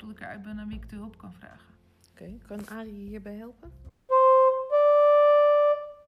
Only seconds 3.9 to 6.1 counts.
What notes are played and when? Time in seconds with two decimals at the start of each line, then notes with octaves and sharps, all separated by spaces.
4.11 C5
4.72 D5